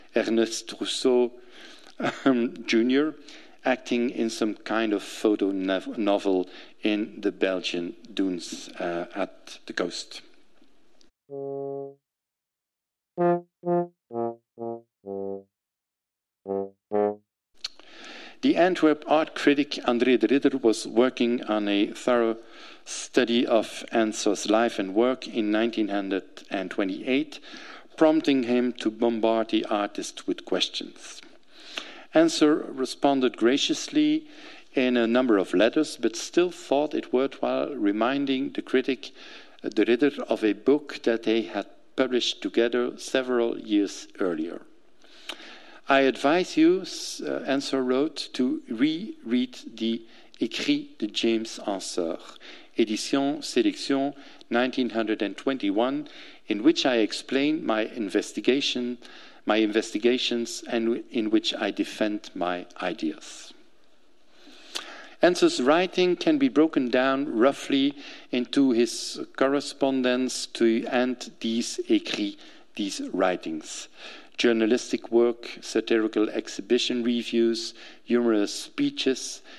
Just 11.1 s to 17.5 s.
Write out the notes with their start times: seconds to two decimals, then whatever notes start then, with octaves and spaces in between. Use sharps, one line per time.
11.32 C#3
13.18 F3
13.66 F3
14.13 A#2
14.59 A#2
15.06 G2
16.46 G2
16.93 G#2